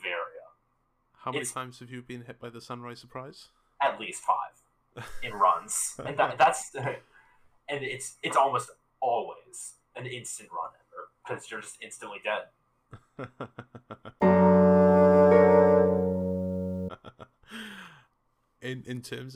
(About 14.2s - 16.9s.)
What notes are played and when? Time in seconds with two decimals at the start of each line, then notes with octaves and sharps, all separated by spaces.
14.22 F#2 D3 A#5 C6
15.31 A#4 C#5